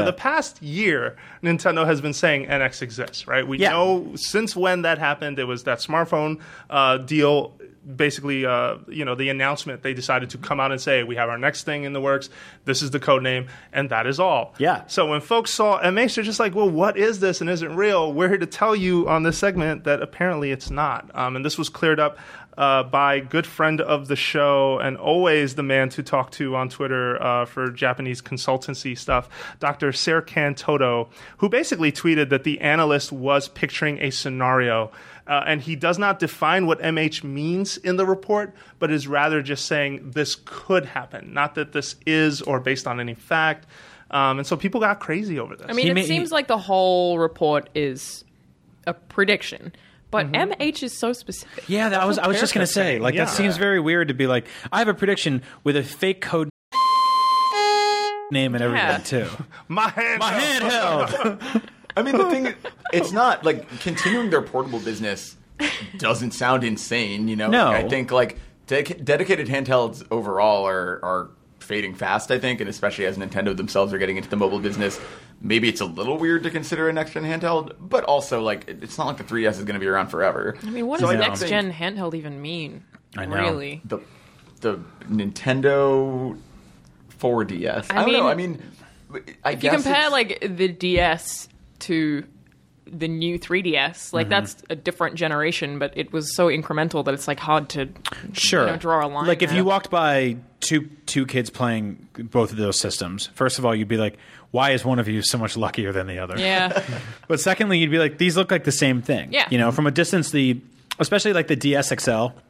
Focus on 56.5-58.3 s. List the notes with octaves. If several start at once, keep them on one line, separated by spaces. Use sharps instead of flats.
C6
G#4